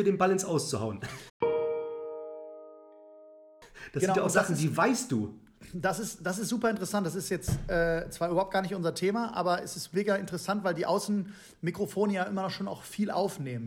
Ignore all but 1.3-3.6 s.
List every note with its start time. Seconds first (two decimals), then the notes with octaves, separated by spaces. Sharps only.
1.42 D#4 G#4 A#4